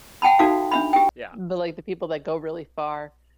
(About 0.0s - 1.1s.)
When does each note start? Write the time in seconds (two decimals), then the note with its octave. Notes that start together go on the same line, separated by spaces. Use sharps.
0.22 F#5 G5 A5 B5
0.39 D#4 F#4 A4 E5 F5
0.72 D4 E5 B5
0.93 G4 G5